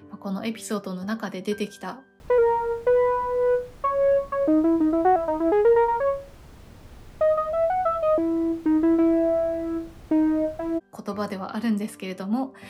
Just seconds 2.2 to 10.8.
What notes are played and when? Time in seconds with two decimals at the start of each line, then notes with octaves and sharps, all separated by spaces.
2.30 B4
2.38 A#4
2.87 B4
3.84 C#5
4.32 C#5
4.48 D#4
4.64 E4
4.80 D#4
4.93 E4
5.05 F#4
5.16 E4
5.28 D#4
5.40 E4
5.52 G#4
5.65 A#4
5.76 A#4
5.88 A#4
6.00 C#5
7.21 D#5
7.37 D#5
7.53 E5
7.70 F#5
7.85 E5
8.02 D#5
8.18 E4
8.66 D#4
8.83 E4
8.98 E4
10.11 D#4
10.59 E4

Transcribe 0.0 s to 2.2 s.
このエピソードの中で出てきた